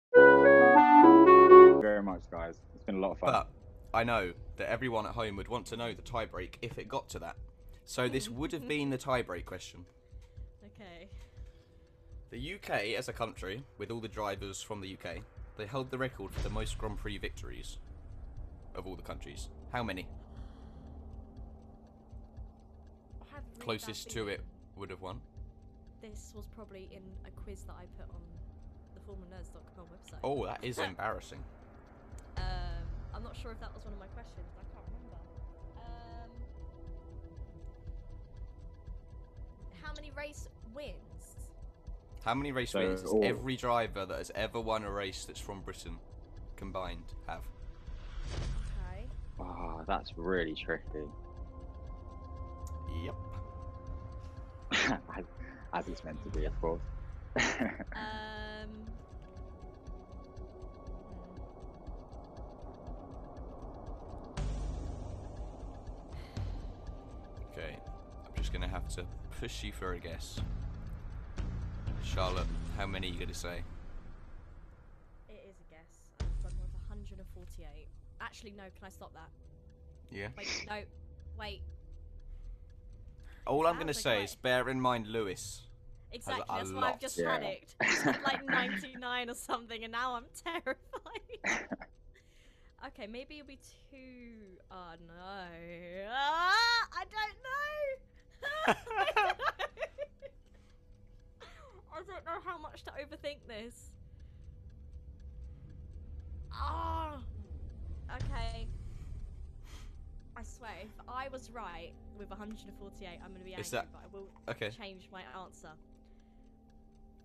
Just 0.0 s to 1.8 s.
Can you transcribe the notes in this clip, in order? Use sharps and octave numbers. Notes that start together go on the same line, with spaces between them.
C#2 B4
C#5
B3
D4
C#2 E4
F#4
C#2 F#4